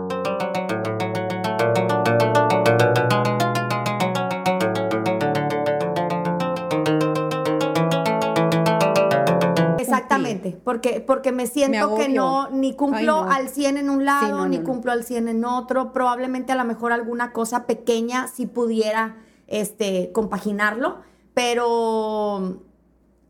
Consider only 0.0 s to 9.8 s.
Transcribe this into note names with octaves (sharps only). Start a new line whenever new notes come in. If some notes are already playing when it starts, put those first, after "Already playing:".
Already playing: F#2
C4
G3
F#3
F#3
A2
A2
F#3
F#3
F#3
A3
A#2
F#3
D4
A#2
A3
D4
F#3
A#2
B2
B2
G#3
G#3
F4
F4
G#3
G#3
F#3
C#4
F#3
F#3
A2
C#4
A2
F#3
D3
D3
D3
D3
F2
F3
F3
F2
C4
C4
D#3
D#3
C4
C4
C4
D#3
C#4
E3
C#4
A3
C#4
E3
E3
A3
G3
G3
C#3
F2
F2
E3